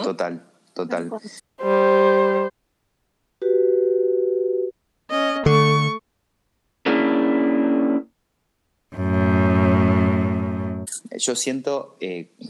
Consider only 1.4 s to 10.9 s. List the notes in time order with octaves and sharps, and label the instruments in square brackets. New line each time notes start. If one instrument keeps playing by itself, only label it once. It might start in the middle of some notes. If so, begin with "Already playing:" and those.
[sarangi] G3 [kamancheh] C5
[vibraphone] F#4 G4 B4
[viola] C#4 D#5
[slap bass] D3 [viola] A3 C#6
[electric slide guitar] A#3 C#4 D4 E4 G#4 A#4
[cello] F#2 A2